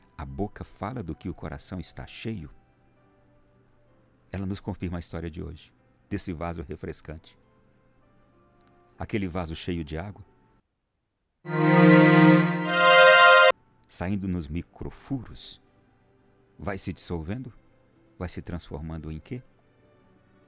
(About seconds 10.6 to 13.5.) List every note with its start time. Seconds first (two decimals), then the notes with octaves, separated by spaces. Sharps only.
11.44 D#3 F3 B6
12.59 C5 D#5 F5 C6 F6 G6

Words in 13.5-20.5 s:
saindo nos microfuros, vai se dissolvendo, vai se transformando em quê?